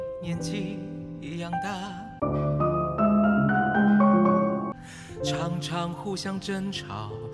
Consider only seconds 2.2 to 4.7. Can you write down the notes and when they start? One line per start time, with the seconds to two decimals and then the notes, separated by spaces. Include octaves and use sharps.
2.22 D2 D5 D6
2.59 F3 D#5 D#6
2.98 G#3 E5 E6
3.24 F5 F6
3.37 C#3
3.49 F#5 F#6
3.74 G#3 G5 G6
4.00 C#5 C#6
4.13 F3
4.25 C#5 C#6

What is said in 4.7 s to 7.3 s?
常常互相争吵，